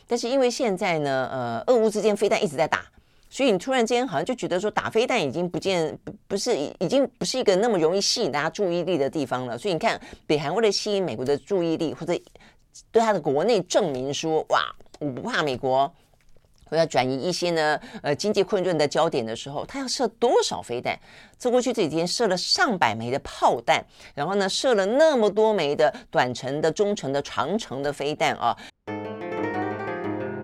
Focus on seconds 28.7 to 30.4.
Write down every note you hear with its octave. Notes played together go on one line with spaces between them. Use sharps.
G#2 A4
A3
F3
A4
G#2
A#4
G#2 F#4
G4
A3
G4
F3 G#4
G#2
C3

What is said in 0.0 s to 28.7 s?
但是因为现在呢，呃，俄乌之间飞弹一直在打，所以你突然间好像就觉得说打飞弹已经不见不不是已经不是一个那么容易吸引大家注意力的地方了。所以你看，北韩为了吸引美国的注意力，或者对他的国内证明说，哇，我不怕美国。我要转移一些呢，呃，经济困顿的焦点的时候，他要射多少飞弹？这过去这几天射了上百枚的炮弹，然后呢，射了那么多枚的短程的、中程的、长程的飞弹啊。